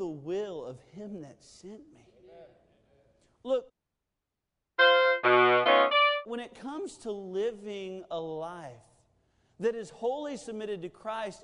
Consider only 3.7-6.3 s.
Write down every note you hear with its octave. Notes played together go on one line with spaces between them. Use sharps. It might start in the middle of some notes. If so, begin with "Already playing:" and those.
F4 C5
B2
A3 B3 C#4 D#4 F4
D5